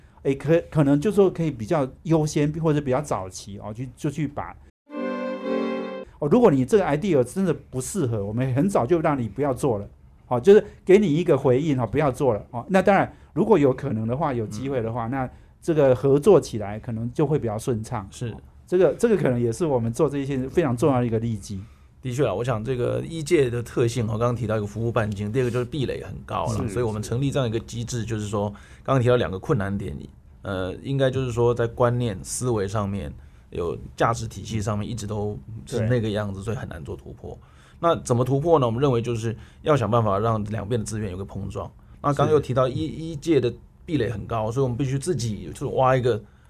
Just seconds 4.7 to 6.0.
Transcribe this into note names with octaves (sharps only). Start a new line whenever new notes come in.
G3 B3 D4 C5
D3 G3 A#3 C#4 C5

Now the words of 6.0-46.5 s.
哦，如果你这个 idea 真的不适合，我们很早就让你不要做了。哦，就是给你一个回应哦，不要做了哦。那当然，如果有可能的话，有机会的话，那这个合作起来可能就会比较顺畅。是这个这个可能也是我们做这些非常重要的一个利基。的确啊，我想这个医界的特性，我刚刚提到一个服务半径，第二个就是壁垒很高了，所以我们成立这样一个机制，就是说刚刚提到两个困难点，呃，应该就是说在观念思维上面有价值体系上面一直都是那个样子，所以很难做突破。那怎么突破呢？我们认为就是要想办法让两边的资源有个碰撞。那刚刚又提到医医界的壁垒很高，所以我们必须自己就是挖一个